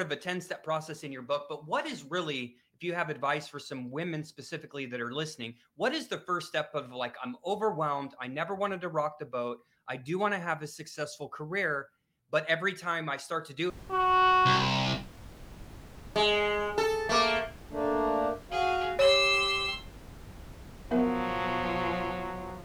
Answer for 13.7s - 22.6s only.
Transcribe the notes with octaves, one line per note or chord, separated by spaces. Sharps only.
F#4
C2
G#3
A4
A3 A#3
A3 A#3 D4
F#4 G#4 F5
G4 C#5 C6 E6
B2 F3 F#3 B3 A#4 E5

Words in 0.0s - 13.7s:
of a 10 step process in your book, but what is really, if you have advice for some women specifically that are listening, what is the first step of like, I'm overwhelmed. I never wanted to rock the boat. I do want to have a successful career but every time I start to do